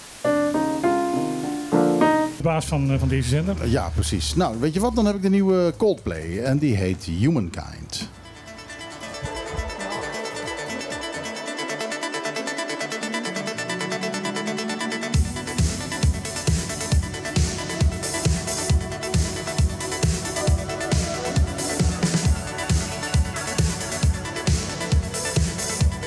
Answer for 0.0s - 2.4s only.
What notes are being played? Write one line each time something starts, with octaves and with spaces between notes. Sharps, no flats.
F1 D4
D#2 C#3 D#4
C#2 F4
C3 D#3
D2
D3 F3 A#3 D4
E1 D#4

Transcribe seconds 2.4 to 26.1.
baas van, van deze zender. Ja, precies. Nou, weet je wat? Dan heb ik de nieuwe Coldplay en die heet Humankind.